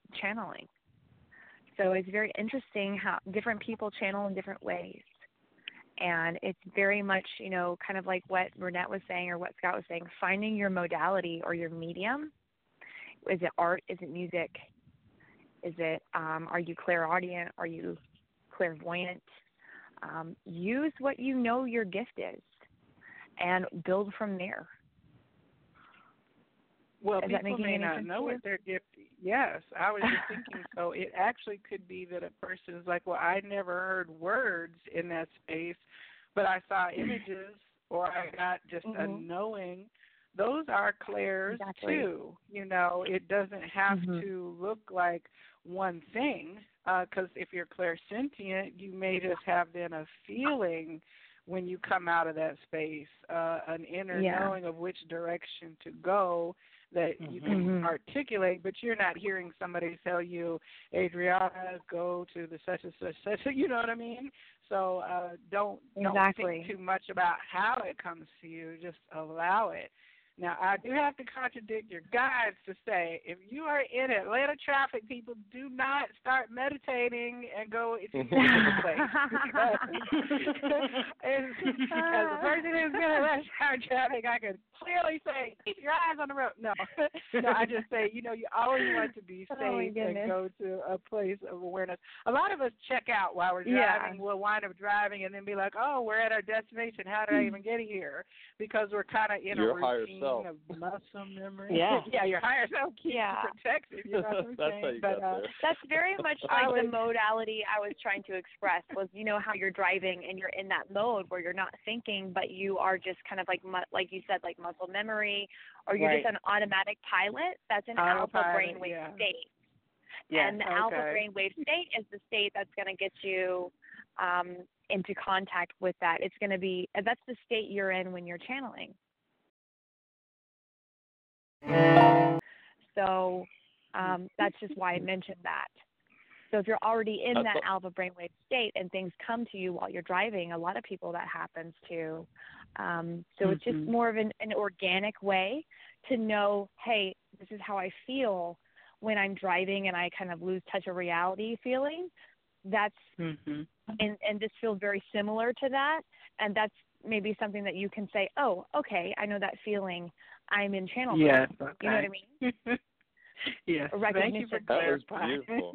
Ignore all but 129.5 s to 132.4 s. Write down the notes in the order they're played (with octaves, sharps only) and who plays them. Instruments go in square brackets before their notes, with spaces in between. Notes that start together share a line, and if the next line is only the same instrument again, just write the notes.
[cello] D3 E3
[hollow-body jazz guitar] F5 A#5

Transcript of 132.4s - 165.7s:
So um, that's just why I mentioned that. So if you're already in That's that what- alpha brainwave state and things come to you while you're driving, a lot of people that happens to. Um, so it's just Mhm. more of an, an organic way to know, hey, this is how I feel when I'm driving and I kind of lose touch of reality feeling. That's mhm. and and this feels very similar to that and that's maybe something that you can say oh okay i know that feeling i'm in channel mode." Yes. Okay. you know what i mean yes. A Thank you for recognition. That was clarifying. beautiful.